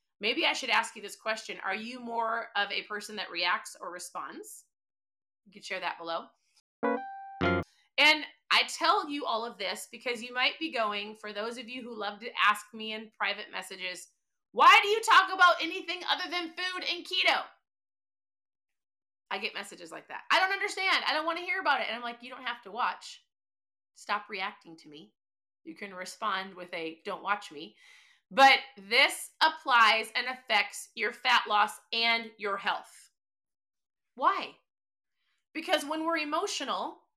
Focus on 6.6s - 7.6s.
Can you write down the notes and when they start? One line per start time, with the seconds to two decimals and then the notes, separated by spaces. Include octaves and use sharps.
6.83 A#3 C#4 B4
6.97 G5
7.41 F#2 F3 F5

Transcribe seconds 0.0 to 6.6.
maybe I should ask you this question? Are you more of a person that reacts or responds? You could share that below.